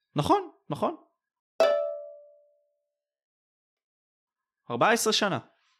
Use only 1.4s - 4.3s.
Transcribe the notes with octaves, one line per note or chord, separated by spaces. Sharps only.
D5 E5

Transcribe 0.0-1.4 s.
נכון, נכון.